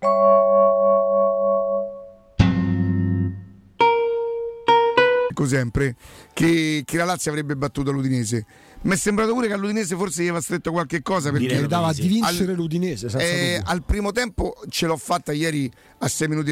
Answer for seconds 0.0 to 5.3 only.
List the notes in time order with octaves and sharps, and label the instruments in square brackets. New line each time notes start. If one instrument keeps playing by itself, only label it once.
[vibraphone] G3 C#5 E5 C#6
[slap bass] G2 F3 F#3 C4
[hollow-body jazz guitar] A#4
A#4
B4